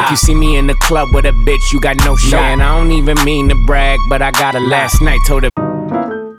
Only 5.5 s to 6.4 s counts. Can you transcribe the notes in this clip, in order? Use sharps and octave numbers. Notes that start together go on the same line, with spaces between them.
G1 G2 B2 D#3 D#4 D#6
A#3 B3 C#4 E4 F5
A3 G6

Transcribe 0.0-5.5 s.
If you see me in the club with a bitch, you got no shot. And I don't even mean to brag, but I got a last night, told a